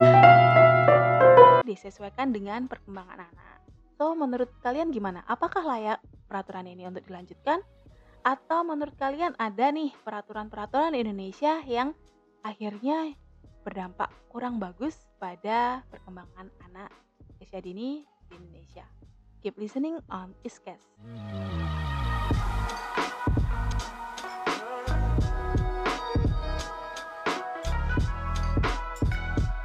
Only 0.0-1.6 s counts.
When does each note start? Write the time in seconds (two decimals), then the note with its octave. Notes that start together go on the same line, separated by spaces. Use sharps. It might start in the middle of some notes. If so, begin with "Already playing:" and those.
Already playing: B2 E5
0.14 G5
0.23 F5
0.56 E5
0.88 D5
1.20 C5
1.37 B4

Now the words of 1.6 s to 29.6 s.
disesuaikan dengan perkembangan anak. So, menurut kalian gimana? Apakah layak peraturan ini untuk dilanjutkan? Atau menurut kalian ada nih peraturan-peraturan Indonesia yang akhirnya berdampak kurang bagus pada perkembangan anak usia dini di Indonesia? Keep listening on Iscast.